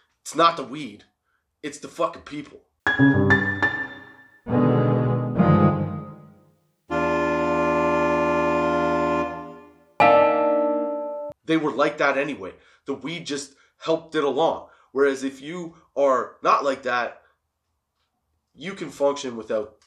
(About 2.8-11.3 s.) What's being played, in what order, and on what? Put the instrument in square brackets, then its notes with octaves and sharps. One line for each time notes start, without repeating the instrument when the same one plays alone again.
[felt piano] G#6
C#3
G2
A6
A6
[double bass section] B2 D3 D#3 G#3
G2 D3 D#3 F3 G#3
[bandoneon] E2 D4 F4
[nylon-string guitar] A#3 D4 D#4 [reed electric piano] D5 A5 E6 [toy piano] F5 G#5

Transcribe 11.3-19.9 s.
They were like that anyway. The weed just helped it along. Whereas if you are not like that, you can function without.